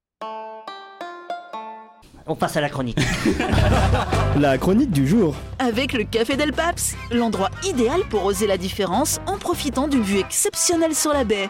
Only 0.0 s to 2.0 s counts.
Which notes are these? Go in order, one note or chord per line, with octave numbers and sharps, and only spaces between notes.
A3
G4
F4
F5
A3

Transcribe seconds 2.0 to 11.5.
on passe à la chronique. La chronique du jour. Avec le Café Del Paps, l'endroit idéal pour oser la différence en profitant d'une vue exceptionnelle sur la baie.